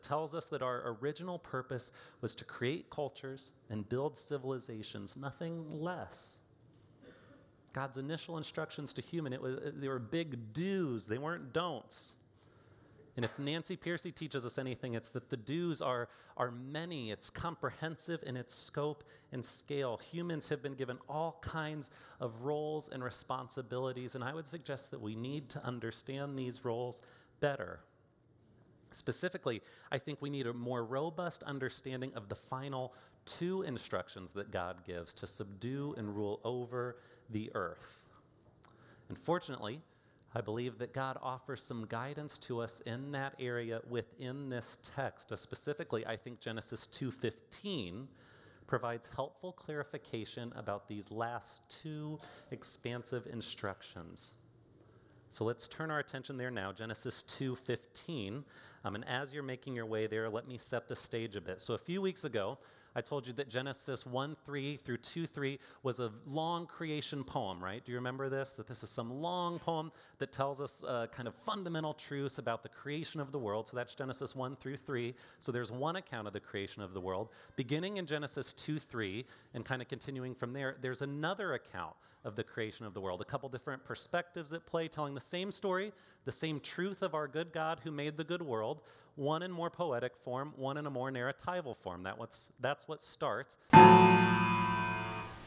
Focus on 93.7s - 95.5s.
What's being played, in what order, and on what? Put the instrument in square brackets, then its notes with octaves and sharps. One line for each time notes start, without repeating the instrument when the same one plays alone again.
[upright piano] A2 F3 F#3 [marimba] A5